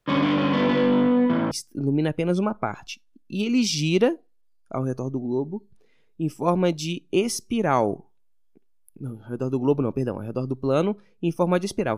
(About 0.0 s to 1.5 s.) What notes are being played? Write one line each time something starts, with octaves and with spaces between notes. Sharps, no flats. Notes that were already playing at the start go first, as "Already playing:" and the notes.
G2 D3 C#4
D4
C#4
B3
B3
A2 E3